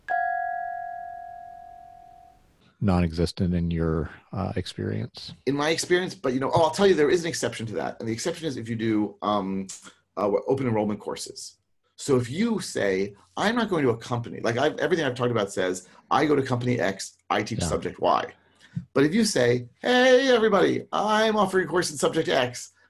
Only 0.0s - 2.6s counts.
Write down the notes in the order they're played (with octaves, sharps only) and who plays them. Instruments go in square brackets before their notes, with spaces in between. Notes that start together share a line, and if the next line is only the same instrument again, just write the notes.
[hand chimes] F5 F#5 G#6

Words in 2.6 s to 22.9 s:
non-existent in your uh, experience. in my experience, but you know, oh, I'll tell you, there is an exception to that, and the exception is if you do um, uh, open enrollment courses. So if you say, I'm not going to a company, like I've, everything I've talked about says, I go to company X, I teach Yeah. subject Y. But if you say, hey, everybody, I'm offering a course in subject X,